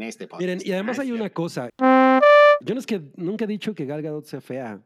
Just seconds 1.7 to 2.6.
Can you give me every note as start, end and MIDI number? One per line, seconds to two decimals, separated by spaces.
1.81 2.17 60
2.21 2.52 74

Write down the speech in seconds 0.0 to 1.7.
en este podcast. Miren, y además Ah, hay una cosa.